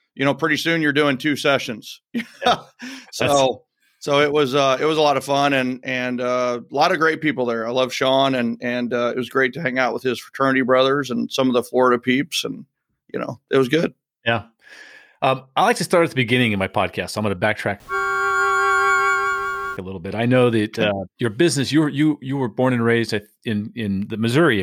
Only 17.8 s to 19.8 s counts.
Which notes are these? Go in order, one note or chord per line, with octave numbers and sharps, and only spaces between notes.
G4 C#6 F6 G6